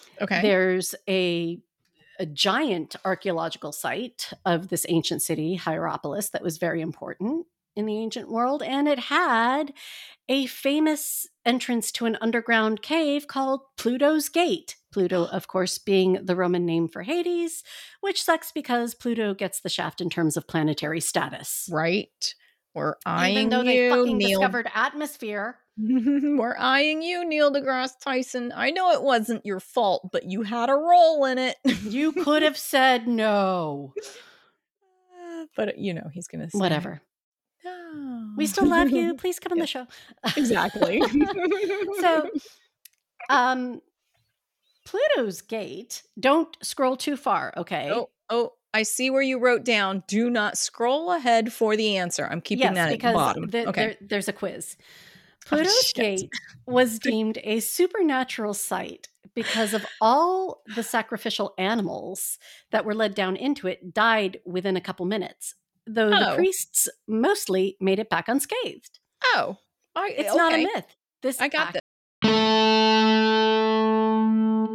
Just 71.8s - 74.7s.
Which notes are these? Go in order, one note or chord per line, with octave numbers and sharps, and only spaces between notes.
A3 A4